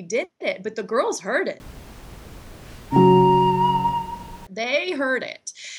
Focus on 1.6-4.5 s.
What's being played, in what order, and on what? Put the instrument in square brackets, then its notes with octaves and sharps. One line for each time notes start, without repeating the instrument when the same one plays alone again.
[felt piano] C#3 F#3 [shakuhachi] A#5